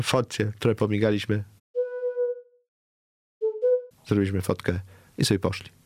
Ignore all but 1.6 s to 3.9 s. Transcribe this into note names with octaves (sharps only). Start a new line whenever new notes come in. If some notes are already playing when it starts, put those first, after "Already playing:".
B4
A4
B4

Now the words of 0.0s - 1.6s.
fotcie, które pomigaliśmy,